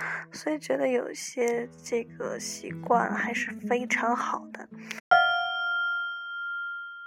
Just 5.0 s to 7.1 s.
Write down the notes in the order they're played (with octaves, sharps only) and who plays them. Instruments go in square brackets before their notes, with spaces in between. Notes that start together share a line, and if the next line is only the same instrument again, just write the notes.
[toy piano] D#5 F5 F#5 [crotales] F6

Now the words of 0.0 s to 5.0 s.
所以觉得有些这个习惯还是非常好的。